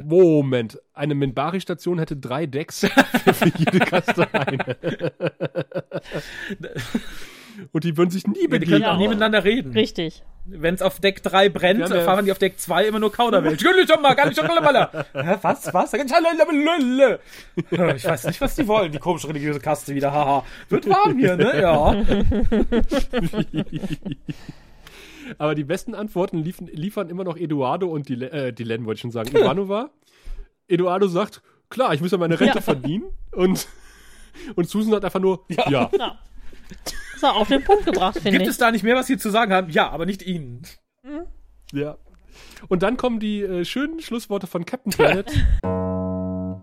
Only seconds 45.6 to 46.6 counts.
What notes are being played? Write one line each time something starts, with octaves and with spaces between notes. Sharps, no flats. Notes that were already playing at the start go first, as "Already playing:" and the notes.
F#2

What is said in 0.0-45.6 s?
Moment, eine Minbari-Station hätte drei Decks für jede Kaste eine. Und die würden sich nie Ja, die können begegnen. auch nie miteinander reden. Richtig. Wenn es auf Deck 3 brennt, ja- erfahren die auf Deck 2 immer nur Kauderwelsch. Was, was? Ich weiß nicht, was die wollen, die komische religiöse Kaste wieder. Haha. Wird warm hier, ne? Ja. Aber die besten Antworten liefern, liefern immer noch Eduardo und die, äh, die Len wollte ich schon sagen, Ivanova. Eduardo sagt, klar, ich muss ja meine Rente Ja. verdienen. Und, und Susan hat einfach nur, ja. Ja. Ist er auf den Punkt gebracht, finde Gibt ich. es da nicht mehr, was sie zu sagen haben? Ja, aber nicht ihnen. ja. Und dann kommen die äh, schönen Schlussworte von Captain Planet,